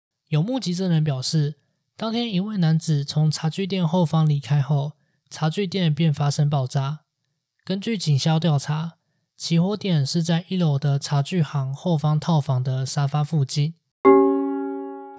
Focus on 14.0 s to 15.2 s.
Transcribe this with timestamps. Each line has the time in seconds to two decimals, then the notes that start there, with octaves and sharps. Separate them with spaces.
14.05 C#4 G4